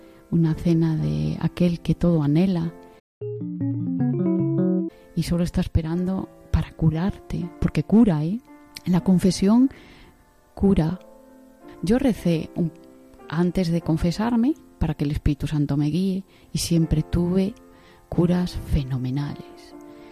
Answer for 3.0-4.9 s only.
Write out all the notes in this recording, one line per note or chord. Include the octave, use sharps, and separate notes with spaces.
A#2 G#4
F3 D4
A#2 C#4
D4
F3
C4
C#3 B3
F4
F#3
E4
C#3 E4
F#3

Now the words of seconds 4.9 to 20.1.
y solo está esperando para curarte, porque cura, ¿eh? La confesión cura. Yo recé antes de confesarme para que el Espíritu Santo me guíe y siempre tuve curas fenomenales,